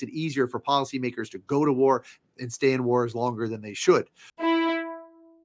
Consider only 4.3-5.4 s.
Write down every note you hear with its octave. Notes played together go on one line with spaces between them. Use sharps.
E4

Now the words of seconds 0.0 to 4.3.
it easier for policymakers to go to war and stay in wars longer than they should.